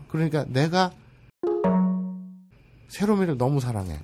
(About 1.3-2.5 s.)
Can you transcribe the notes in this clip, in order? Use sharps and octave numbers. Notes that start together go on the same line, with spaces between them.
F4 G#4
F#3 A#4 C#5 E5 A#5 C#6